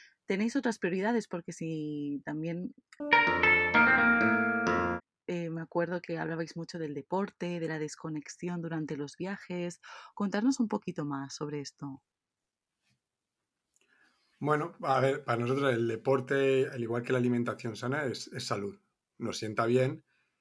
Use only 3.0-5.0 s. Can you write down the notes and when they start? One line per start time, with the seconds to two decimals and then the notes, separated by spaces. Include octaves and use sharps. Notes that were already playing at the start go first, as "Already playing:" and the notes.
Already playing: D4
3.13 A#4
3.27 F2
3.43 A4
3.74 A#3 D#4
3.87 C4
3.98 A#3
4.21 A2
4.67 F2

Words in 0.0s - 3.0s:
¿Tenéis otras prioridades? Porque si también